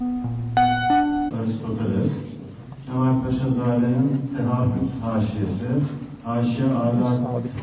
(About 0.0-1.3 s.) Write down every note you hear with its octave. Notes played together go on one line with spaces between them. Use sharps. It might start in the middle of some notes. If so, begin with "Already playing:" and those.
Already playing: B3
A#2
B3 F#5
D4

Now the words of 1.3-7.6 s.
Aristoteles, Kemal Paşa Zale'nin Tehafüt Haşiyesi, Haşiye Ahlak